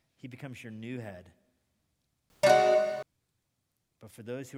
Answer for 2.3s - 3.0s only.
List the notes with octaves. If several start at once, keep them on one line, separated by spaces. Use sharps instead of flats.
G3 G#3 F#4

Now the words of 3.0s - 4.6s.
But for those who